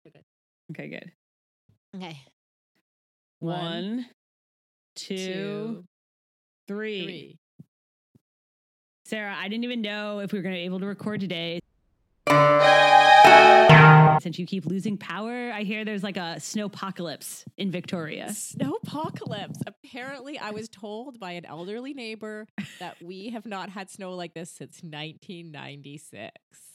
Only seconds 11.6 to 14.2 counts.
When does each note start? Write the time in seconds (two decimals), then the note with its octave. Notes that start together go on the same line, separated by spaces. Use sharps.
12.27 D3 D5
12.61 D#5 G5 G#5
13.24 A3 F#4
13.69 C3 D#3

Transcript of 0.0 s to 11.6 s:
Okay, good. okay, good. Okay. One, two, two, three. three. Sarah, I didn't even know if we were going to be able to record today